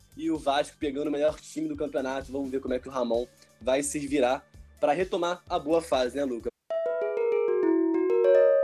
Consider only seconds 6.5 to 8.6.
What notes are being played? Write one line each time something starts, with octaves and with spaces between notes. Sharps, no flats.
E5
B4
G#4
A#4
G#4
F#4
E4
F#4
A#4
C#5
D#5